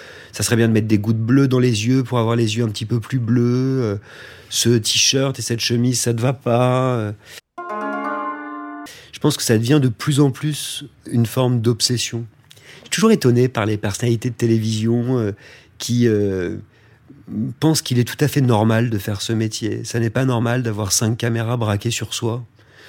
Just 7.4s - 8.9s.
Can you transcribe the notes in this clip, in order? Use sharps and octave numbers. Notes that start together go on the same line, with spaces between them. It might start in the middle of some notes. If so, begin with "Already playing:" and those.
F4
G#3
C#4
F4
D4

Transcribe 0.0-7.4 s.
ça serait bien de mettre des gouttes bleues dans les yeux pour avoir les yeux un petit peu plus bleus. ce t-shirt et cette chemise, ça ne va pas.